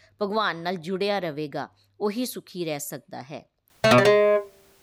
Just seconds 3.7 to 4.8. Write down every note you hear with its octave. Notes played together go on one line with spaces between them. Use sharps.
A3
B2
G3
G#3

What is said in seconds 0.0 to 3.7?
ਭਗਵਾਨ ਨਾਲ ਜੁੜਿਆ ਰਹੇਗਾ, ਉਹੀ ਸੁਖੀ ਰਹਿ ਸਕਦਾ ਹੈ।